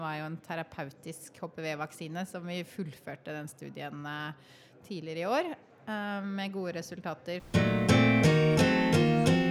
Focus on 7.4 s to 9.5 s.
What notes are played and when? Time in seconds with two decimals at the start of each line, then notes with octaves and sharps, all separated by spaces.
7.54 A#2 F#3 A3 D#4
7.89 A#2 A3 C4
8.23 D#3 A#3 D#4 F#4 A#4
8.57 F#3 A3 C4 D#4 A4
8.93 D#3 A#3 F4
9.26 F3 C4 F#4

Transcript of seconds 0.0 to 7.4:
var jo en terapeutisk HPV-vaksine som vi fullførte den studien eh, tidligere i år. Eh, med gode resultater